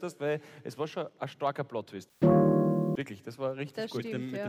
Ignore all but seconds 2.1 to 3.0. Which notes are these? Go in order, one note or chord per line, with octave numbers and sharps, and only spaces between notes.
D#3 E3 G3 A#3 F4 C#5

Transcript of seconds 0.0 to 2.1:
hast, weil es war schon ein starker Plot-Twist.